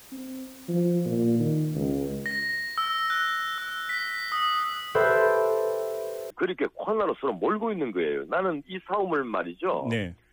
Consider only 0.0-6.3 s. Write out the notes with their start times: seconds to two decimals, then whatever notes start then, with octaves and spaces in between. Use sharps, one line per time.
0.12 C4
0.68 F3
1.05 A#2
1.39 D#3
1.74 C#2
2.26 A#6
2.78 E6
3.10 F#6
3.58 E6
3.89 B6
4.32 D#6
4.95 G4 A4 B4 C5 E5